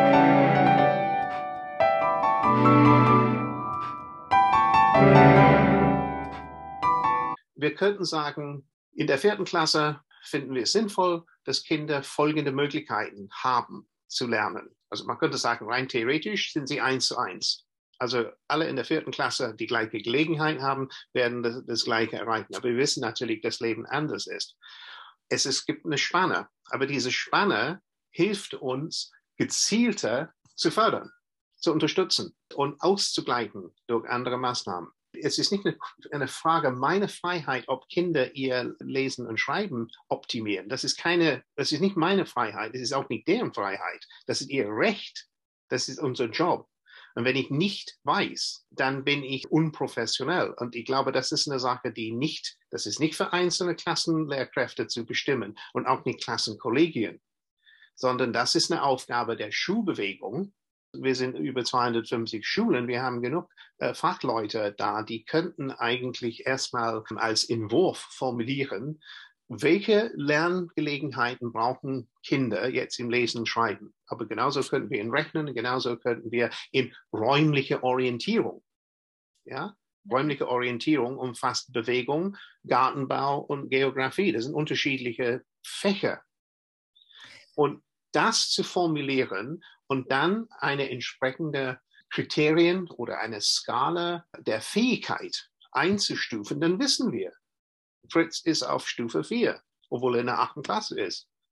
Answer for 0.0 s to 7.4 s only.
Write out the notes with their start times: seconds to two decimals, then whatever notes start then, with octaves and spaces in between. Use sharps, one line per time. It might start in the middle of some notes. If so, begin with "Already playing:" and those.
Already playing: C#3 E3 G3 C#4 E5 G5
0.13 F#5 A5
0.55 F#5
0.66 G5
0.78 D5 F#5
1.80 E5 G5
2.01 B5 D6
2.23 A5 C#6
2.43 B2 A3 D4 B5 D6
2.65 C#6 E6
2.85 B5 D6
3.07 B5 D6
4.31 G5 B5
4.53 A5 C#6
4.74 A5 C#6
4.94 D2 C#3 E3 G3 E5 G5
5.15 F#5 A5
5.36 G5 B5
6.83 B5 D6
7.04 A5 C#6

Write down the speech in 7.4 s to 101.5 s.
wir könnten sagen, in der vierten Klasse finden wir es sinnvoll, dass Kinder folgende Möglichkeiten haben zu lernen. Also man könnte sagen, rein theoretisch sind sie eins zu eins. Also alle in der vierten Klasse die gleiche Gelegenheit haben, werden das, das Gleiche erreichen. Aber wir wissen natürlich, dass Leben anders ist. Es, es gibt eine Spanne, aber diese Spanne hilft uns, gezielter zu fördern zu unterstützen und auszugleichen durch andere Maßnahmen. Es ist nicht eine, Frage meiner Freiheit, ob Kinder ihr Lesen und Schreiben optimieren. Das ist keine, das ist nicht meine Freiheit. Das ist auch nicht deren Freiheit. Das ist ihr Recht, Das ist unser Job. Und wenn ich nicht weiß, dann bin ich unprofessionell. Und ich glaube, das ist eine Sache, die nicht, das ist nicht für einzelne Klassenlehrkräfte zu bestimmen und auch nicht Klassenkollegien, sondern das ist eine Aufgabe der Schulbewegung. Wir sind über 250 Schulen. Wir haben genug äh, Fachleute da, die könnten eigentlich erstmal als Entwurf formulieren, welche Lerngelegenheiten brauchen Kinder jetzt im Lesen und Schreiben? Aber genauso könnten wir in Rechnen, genauso könnten wir in räumliche Orientierung. Ja? Räumliche Orientierung umfasst Bewegung, Gartenbau und Geografie. Das sind unterschiedliche Fächer. Und das zu formulieren und dann eine entsprechende Kriterien oder eine Skala der Fähigkeit einzustufen, dann wissen wir, Fritz ist auf Stufe 4, obwohl er in der achten Klasse ist.